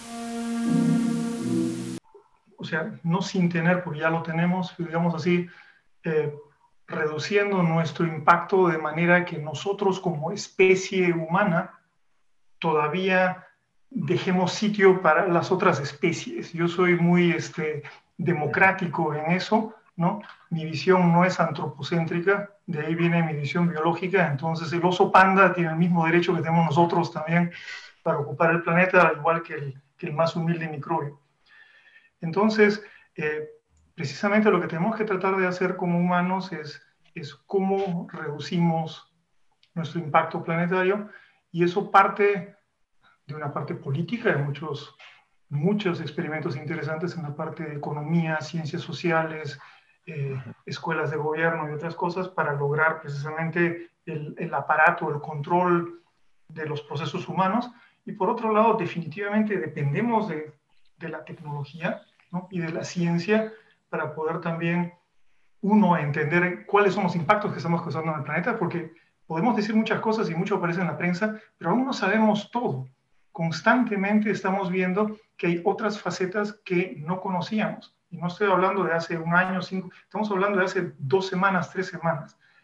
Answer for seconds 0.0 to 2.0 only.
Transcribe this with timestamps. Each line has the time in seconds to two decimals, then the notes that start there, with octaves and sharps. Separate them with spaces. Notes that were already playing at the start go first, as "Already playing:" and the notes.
Already playing: A#3
0.65 E3 G3 C4 D#4
1.39 B2 F#3 B3 E4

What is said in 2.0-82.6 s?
o sea, no sin tener, porque ya lo tenemos, digamos así, eh, reduciendo nuestro impacto de manera que nosotros como especie humana todavía dejemos sitio para las otras especies. Yo soy muy este, democrático en eso ¿no? Mi visión no es antropocéntrica, de ahí viene mi visión biológica, entonces el oso panda tiene el mismo derecho que tenemos nosotros también para ocupar el planeta, al igual que el, que el más humilde microbio. Entonces, eh, precisamente lo que tenemos que tratar de hacer como humanos es, es cómo reducimos nuestro impacto planetario y eso parte de una parte política, de muchos, muchos experimentos interesantes en la parte de economía, ciencias sociales, eh, escuelas de gobierno y otras cosas para lograr precisamente el, aparato, el control de los procesos humanos. Y por otro lado, definitivamente dependemos de, la tecnología y de la ciencia para poder también, uno, entender cuáles son los impactos que estamos causando en el planeta, porque podemos decir muchas cosas y mucho aparece en la prensa, pero aún no sabemos todo. Constantemente estamos viendo que hay otras facetas que no conocíamos y no estoy hablando de hace un año, cinco, estamos hablando de hace dos semanas, tres semanas.